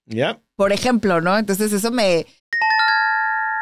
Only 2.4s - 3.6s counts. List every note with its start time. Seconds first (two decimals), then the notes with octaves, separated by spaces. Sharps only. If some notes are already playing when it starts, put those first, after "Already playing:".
2.53 A#6
2.62 A5
2.70 A6
2.79 F6
2.88 G#6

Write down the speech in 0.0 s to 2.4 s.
Ya. Por ejemplo, ¿no? Entonces eso me,